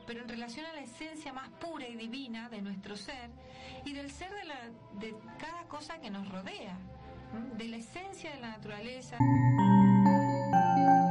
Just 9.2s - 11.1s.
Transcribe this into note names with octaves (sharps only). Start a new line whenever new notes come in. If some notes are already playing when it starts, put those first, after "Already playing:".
Already playing: B2 C#4 A5
B2
G3 A#5
B2
C#4 A5
C#4
F3 G5
C#4
G5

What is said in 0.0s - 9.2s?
pero en relación a la esencia más pura y divina de nuestro ser y del ser de, la, de cada cosa que nos rodea, de la esencia de la naturaleza,